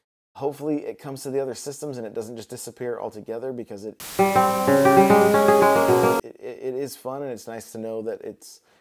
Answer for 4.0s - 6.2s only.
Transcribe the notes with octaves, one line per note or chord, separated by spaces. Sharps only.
G3
C4
C#3
G4
G3
G#3
C#4
G#4
G#3
A#3
B2
A#3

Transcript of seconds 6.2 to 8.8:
it, it is fun and it's nice to know that it's